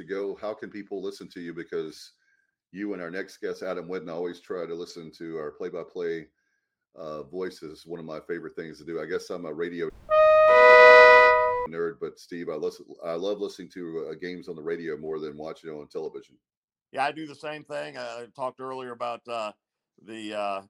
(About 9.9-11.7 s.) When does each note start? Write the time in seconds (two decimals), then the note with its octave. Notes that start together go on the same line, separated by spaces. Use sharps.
10.11 D#5
10.53 B4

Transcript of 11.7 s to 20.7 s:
nerd, but Steve, I listen. I love listening to uh, games on the radio more than watching it on television. Yeah, I do the same thing. I talked earlier about uh, the uh,